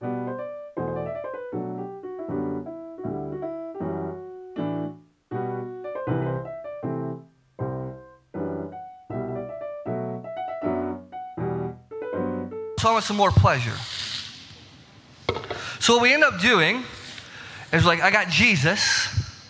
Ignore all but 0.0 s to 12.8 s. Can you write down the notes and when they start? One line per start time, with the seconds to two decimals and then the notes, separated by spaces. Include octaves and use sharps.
0.01 B2 G3 B3 D5
0.27 C5
0.38 D5
0.77 E2 B2 A3 C5
0.88 C5
0.96 D5
1.06 E5
1.15 D5
1.24 C5
1.34 B4
1.52 B2 F#3 A3 D4 A4
1.78 G4
2.03 F#4
2.19 E4
2.28 F#2 D3 G3 B3 D4 F#4
2.66 E4
2.98 F#4
3.03 D2 D3 G3 E4
3.32 F#4
3.42 E4
3.74 G4
3.80 F#2 E3 G3 F#4
4.56 A2 E3 A3 D4
5.31 B2 G3 B3 F#4
5.84 D5
5.95 C5
6.07 C2 C3 E3 B4
6.22 B4
6.26 C5
6.45 E5
6.64 D5
6.83 C3 E3 A3 C4
7.59 C2 C3 G3 C5
8.34 F#2 E3 G3 D4 B4
8.72 F#5
9.10 C2 B2 G3 E5
9.28 E5
9.35 D5
9.49 E5
9.61 D5
9.86 B2 F#3 A3 E5
10.24 E5
10.37 F#5
10.48 E5
10.61 F#2 F#3 B3 D4 E5
11.12 F#5
11.37 E2 B2 G3
11.91 A4
12.02 B4
12.13 G2 F#3 B3 C5
12.51 A4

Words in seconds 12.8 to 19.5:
so I want some more pleasure. So what we end up doing is like, I got Jesus,